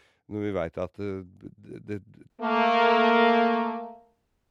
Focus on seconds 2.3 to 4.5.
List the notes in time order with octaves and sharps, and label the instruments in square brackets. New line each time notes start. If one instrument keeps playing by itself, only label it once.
[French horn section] A3 A#3